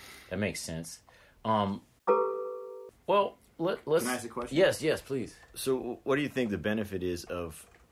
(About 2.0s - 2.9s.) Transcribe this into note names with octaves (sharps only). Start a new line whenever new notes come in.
G4 A4 B4 A#5 D6